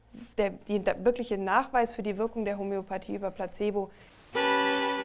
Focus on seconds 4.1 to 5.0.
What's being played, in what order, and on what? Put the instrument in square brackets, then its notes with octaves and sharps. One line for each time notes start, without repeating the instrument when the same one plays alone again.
[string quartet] C#4 G4 B4 A5 B5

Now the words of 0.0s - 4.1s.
der, die, der wirkliche Nachweis für die Wirkung der Homöopathie über Placebo,